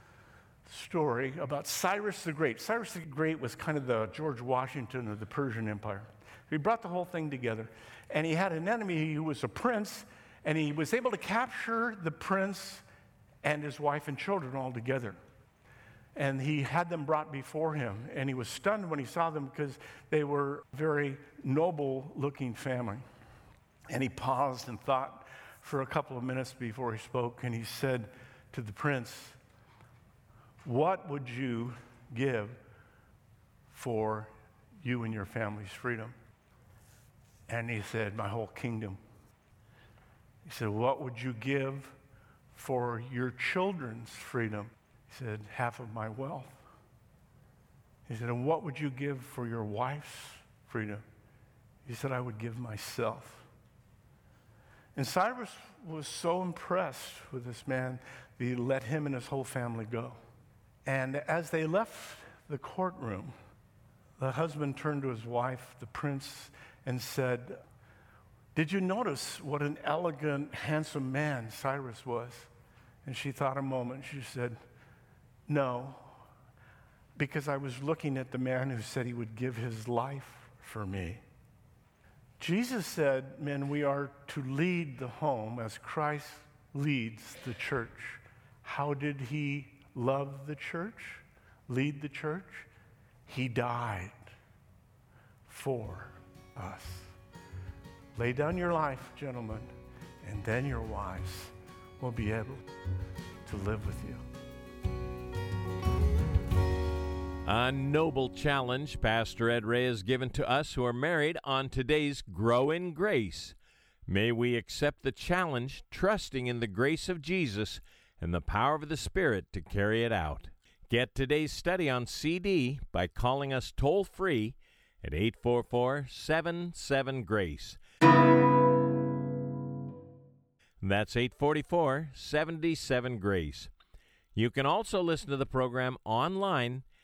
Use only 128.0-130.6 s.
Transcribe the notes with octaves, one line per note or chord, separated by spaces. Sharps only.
G2 C#3 B3 E4 B4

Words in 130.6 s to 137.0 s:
That's 844 77 Grace. You can also listen to the program online